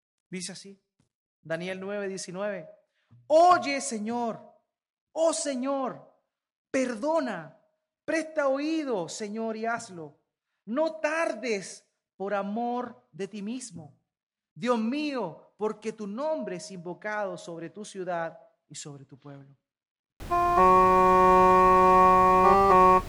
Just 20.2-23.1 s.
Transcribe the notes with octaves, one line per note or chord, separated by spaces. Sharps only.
F4
F#3 F#4
G3 G4
F#3 F#4